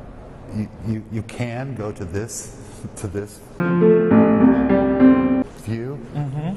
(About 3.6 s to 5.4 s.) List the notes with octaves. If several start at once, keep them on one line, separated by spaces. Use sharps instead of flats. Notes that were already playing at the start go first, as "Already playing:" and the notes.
Already playing: F3
A3
A1
C2
G3
C4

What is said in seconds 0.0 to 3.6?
you, you you can go to this to this